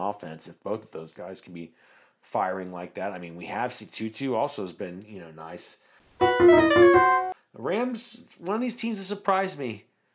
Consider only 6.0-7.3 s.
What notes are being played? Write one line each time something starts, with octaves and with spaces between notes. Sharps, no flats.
F#4 B4
F4
D#4 E5
E4 D#5
D5
F4
C#5
F#4 C5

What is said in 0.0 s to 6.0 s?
offense if both of those guys can be firing like that. I mean, we have seen Tutu also has been you know nice.